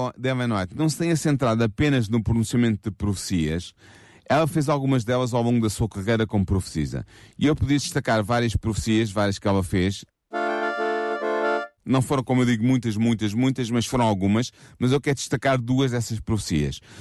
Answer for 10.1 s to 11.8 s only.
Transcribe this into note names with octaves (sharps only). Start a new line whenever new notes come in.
A3 D4 F4 A4 F5
G5
D5 F5
A3 D4 F4 A4
D5
A3 D4 F4 A4 C5 E5
D5 F5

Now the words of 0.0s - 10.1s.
de Ellen White não se tenha centrado apenas no pronunciamento de profecias, ela fez algumas delas ao longo da sua carreira como profetisa. E eu podia destacar várias profecias, várias que ela fez.